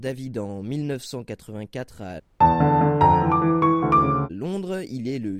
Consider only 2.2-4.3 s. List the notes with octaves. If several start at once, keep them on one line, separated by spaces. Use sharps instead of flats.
E2 A5
D3
D3
F2 A#5
E3
D6
E3
E3 C#6
D2
D6
C#3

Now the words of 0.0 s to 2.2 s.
David en 1984 à